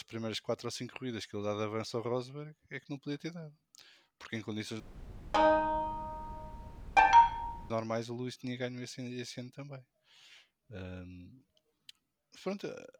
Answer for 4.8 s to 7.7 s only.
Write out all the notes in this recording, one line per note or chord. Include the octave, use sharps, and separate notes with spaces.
G#3 D#4
G5 A5
A#5